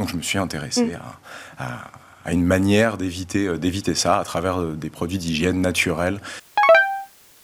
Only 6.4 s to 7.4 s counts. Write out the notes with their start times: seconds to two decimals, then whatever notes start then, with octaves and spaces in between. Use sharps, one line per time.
6.57 G#5
6.63 C#6
6.69 E5
6.75 G5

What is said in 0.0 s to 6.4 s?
Donc je me suis intéressé à, à, une manière d'éviter d'éviter ça à travers des produits d'hygiène naturels